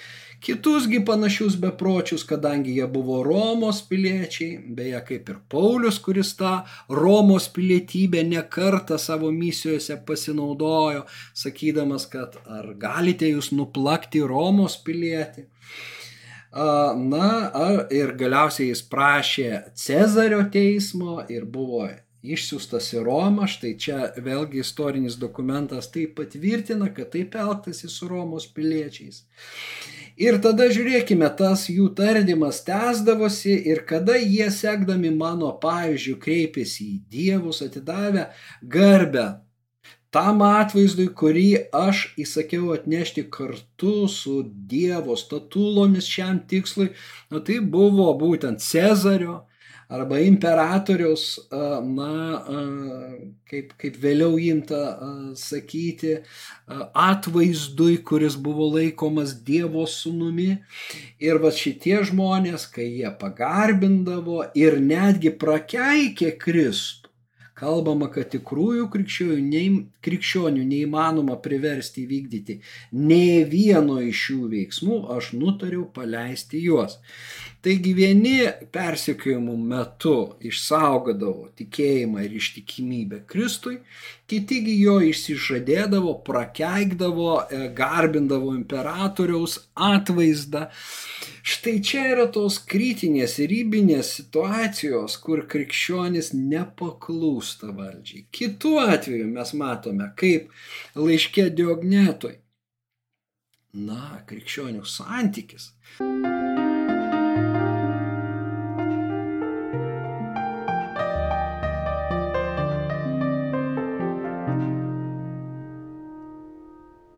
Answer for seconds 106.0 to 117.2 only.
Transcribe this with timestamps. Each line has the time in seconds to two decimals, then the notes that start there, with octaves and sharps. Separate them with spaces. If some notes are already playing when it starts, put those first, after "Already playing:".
Already playing: C4 G4
106.24 F4
106.41 C4
106.57 D#4
106.89 A3 F4
107.12 D#4
107.35 A2 F4
107.54 F4
107.59 G4
107.83 D4
108.30 A2
108.78 D#4 F4
109.10 G4
109.26 D#4
109.42 A4
109.73 C3 A#4
110.04 F5
110.20 A3
110.36 G5
110.68 F3 G5
110.96 D5
110.99 D#5
111.15 D2
111.31 G5
111.63 D2 D#5
111.86 D5
112.11 F3 D5
112.34 C5
112.57 D3 D5
112.90 D#5
113.06 C4
113.21 D5
113.52 C4 C5
113.77 A4
114.00 F3 G4
114.24 F4
114.47 C3 D#4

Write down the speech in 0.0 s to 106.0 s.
Kitusgi panašius bepročius, kadangi jie buvo Romos piliečiai, beje kaip ir Paulius, kuris tą Romos pilietybę nekartą savo misijose pasinaudojo, sakydamas, kad ar galite jūs nuplakti Romos pilietį. Na, ir galiausiai jis prašė Cezario teismo ir buvo išsiųstas į Romą, štai čia vėlgi istorinis dokumentas tai patvirtina, kad taip elgtasi su Romos piliečiais. Ir tada žiūrėkime, tas jų tardymas tęsdavosi ir kada jie sekdami mano pavyzdžių kreipėsi į dievus, atidavę garbę tam atvaizdui, kurį aš įsakiau atnešti kartu su Dievo statulomis šiam tikslui, nu, tai buvo būtent Cezario, arba imperatoriaus, na, kaip, kaip vėliau imta sakyti, atvaizdui, kuris buvo laikomas Dievo sūnumi. Ir va šitie žmonės, kai jie pagarbindavo ir netgi prakeikė Kristų, kalbama, kad tikrųjų krikščionių, nei, krikščionių neįmanoma priversti įvykdyti nei vieno iš šių veiksmų, aš nutariau paleisti juos. Taigi vieni persekiojimų metu išsaugodavo tikėjimą ir ištikimybę Kristui, kitigi jo išsižadėdavo, prakeikdavo, e, garbindavo imperatoriaus atvaizdą. Štai čia yra tos kritinės rybinės situacijos, kur krikščionis nepaklūsta valdžiai. Kitu atveju mes matome, kaip laiškė Diognetoj. Na, krikščionių santykis